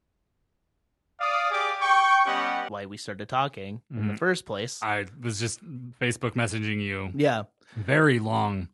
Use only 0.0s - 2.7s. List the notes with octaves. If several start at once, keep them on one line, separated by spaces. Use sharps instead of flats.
D5 F5 D#6
G4 G#4 D5 D6
G5 C#6
G3 B3 C#4 G4 D#5 F#5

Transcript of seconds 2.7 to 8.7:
why we started talking in the Mhm. first place. i was just facebook messaging you yeah, very long